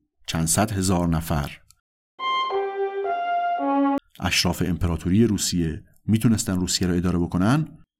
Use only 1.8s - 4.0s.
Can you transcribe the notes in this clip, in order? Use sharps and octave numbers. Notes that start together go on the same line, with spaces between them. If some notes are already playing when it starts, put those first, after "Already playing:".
C6
G4
F5
C#4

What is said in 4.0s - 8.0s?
اشراف امپراتوری روسیه می‌تونستن روسیه رو اداره بکنن